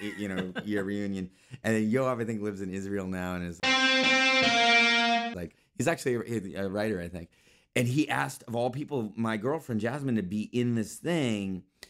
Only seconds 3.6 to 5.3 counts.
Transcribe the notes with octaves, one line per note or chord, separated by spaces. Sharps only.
C4
C4
A#3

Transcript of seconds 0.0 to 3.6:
you know year reunion, and then Yoav I think lives in Israel now and is